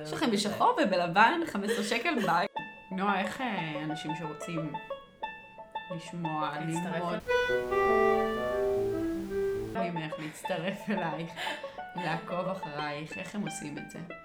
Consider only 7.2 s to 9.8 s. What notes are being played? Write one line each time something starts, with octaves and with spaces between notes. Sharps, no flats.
B4
B2
G4
A3
D5
B2
G4
A2
E4
G3
G4
A2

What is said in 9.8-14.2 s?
ממך, להצטרף אלייך, לעקוב אחרייך, איך הם עושים את זה?